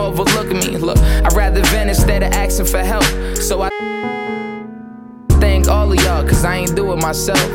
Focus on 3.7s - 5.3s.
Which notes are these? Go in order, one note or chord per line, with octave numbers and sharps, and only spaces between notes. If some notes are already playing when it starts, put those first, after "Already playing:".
Already playing: G#4
A3
B3
A3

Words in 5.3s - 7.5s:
thank all of y'all, cause I ain't do it myself.